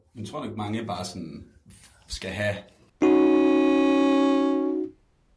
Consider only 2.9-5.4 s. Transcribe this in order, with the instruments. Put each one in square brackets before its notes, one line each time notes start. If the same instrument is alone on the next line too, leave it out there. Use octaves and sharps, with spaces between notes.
[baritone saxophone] C#4 [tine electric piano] D#4 F#4